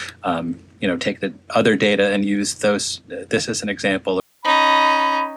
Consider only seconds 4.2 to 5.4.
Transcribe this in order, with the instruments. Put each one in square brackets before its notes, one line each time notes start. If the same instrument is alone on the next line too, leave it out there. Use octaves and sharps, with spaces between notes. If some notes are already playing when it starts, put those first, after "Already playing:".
[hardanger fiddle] C#4 D#4 [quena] B5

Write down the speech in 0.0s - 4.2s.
um, you know take the other data and use those uh, this as an example